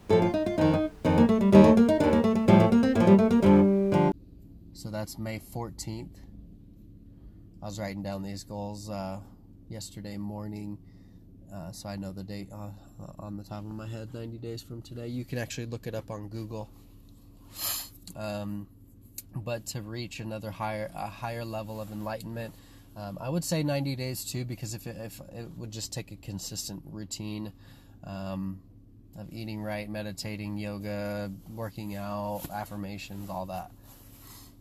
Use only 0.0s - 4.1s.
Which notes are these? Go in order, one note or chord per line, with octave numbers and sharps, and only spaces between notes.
A2 F3 A4
F4
D#4
F4
F2 D#3 D#4
D#4
F2 D#3 C4
A#3
A3
G3
D#2 D#3 G3
A3
A#3
D#4
D#2 D#3 D4
A#3
A3
A3
A2 F3 G3
A3
A#3
C4
A2 A#3
F3
G3
A3
A#3
F2 D3 F3 G3
D3 F3